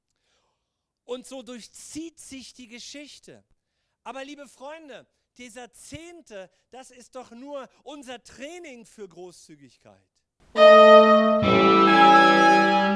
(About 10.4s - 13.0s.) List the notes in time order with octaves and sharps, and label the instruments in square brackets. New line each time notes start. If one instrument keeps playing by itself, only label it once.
[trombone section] A3 [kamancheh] D#5
[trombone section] A1 [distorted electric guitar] G3 [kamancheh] E6
[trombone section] A1 [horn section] G#5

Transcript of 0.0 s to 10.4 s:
Und so durchzieht sich die Geschichte. Aber liebe Freunde, dieser Zehnte, das ist doch nur unser Training für Großzügigkeit.